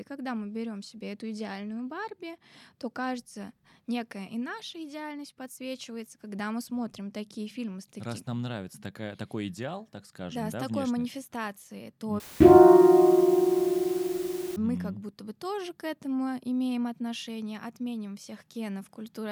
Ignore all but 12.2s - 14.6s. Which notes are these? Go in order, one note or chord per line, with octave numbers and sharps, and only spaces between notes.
D#4 F4 F#4